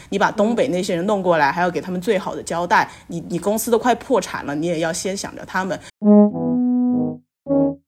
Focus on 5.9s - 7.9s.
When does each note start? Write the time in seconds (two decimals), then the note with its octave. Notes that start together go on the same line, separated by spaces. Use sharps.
6.03 G#3
6.31 G2 E3 B3
6.89 G#2 D#3
7.47 E2 D#3 C#4